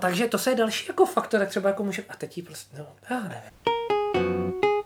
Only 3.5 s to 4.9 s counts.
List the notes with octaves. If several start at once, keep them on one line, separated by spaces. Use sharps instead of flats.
A#4
G#4
F#2 F3 B3 F#4
G#4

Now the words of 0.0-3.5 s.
Takže to se je další jako faktor, tak třeba jako může, a teď jí prostě, no, já nevím,